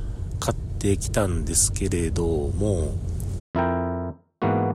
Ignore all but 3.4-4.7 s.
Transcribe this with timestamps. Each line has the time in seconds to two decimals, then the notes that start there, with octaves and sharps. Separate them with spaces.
3.55 F2 E4 A#4 G5
4.42 G#2 E3 A#3 B3 F#4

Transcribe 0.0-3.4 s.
買ってきたんですけれども、